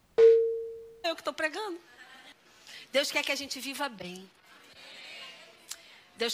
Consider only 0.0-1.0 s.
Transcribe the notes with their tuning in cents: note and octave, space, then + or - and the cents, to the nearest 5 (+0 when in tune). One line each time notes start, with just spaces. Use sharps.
A#4 -35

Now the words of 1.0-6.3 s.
eu que estou pregando. Deus quer que a gente viva bem. Deus